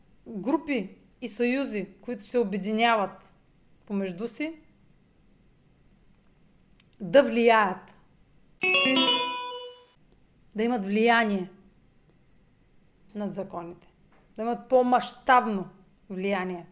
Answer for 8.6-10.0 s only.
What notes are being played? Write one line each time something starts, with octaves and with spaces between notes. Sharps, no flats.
F#4
C#5
C4
E4
B4